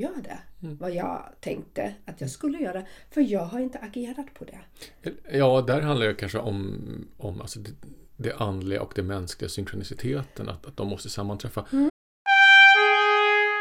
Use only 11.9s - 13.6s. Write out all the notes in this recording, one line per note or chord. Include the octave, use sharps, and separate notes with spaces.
G5
G#4